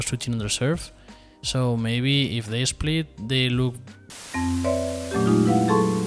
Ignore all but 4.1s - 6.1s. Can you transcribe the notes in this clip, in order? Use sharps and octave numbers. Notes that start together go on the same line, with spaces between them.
F2 C4 A#6
B4 C#5 D5 E5 C6
A#2 F#3 A3 C#4 G4
G#3 D#4 F4
E4 B4 F5 F#5
F#3 G#4 A4 A5 C6 C#6